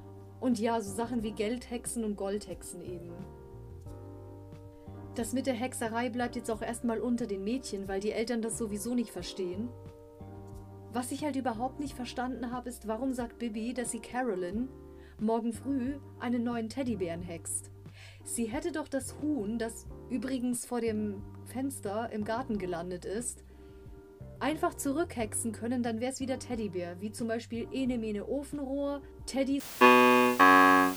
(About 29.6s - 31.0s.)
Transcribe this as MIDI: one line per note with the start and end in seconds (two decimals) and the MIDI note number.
29.81 30.32 47
30.40 30.89 42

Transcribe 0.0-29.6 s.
Und ja, so Sachen wie Geldhexen und Goldhexen eben. Das mit der Hexerei bleibt jetzt auch erstmal unter den Mädchen, weil die Eltern das sowieso nicht verstehen. Was ich halt überhaupt nicht verstanden habe, ist, warum sagt Bibi, dass sie Carolyn morgen früh einen neuen Teddybären hext. Sie hätte doch das Huhn, das übrigens vor dem Fenster im Garten gelandet ist, einfach zurückhexen können, dann wäre es wieder Teddybär, wie zum Beispiel Ene Mene Ofenrohr, Teddy